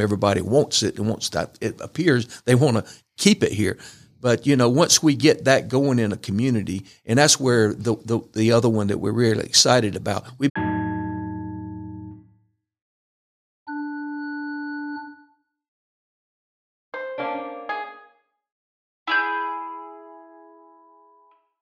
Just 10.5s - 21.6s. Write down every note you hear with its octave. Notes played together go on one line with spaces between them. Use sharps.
F2 A2 F#3 D#4 A5 G#6
D4 F#6
C5
A#3 C#4 D4
G#4
E4 G#4 G6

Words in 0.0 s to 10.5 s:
everybody wants it and wants that. It appears they want to keep it here. But you know, once we get that going in a community, and that's where the, the the other one that we're really excited about. We've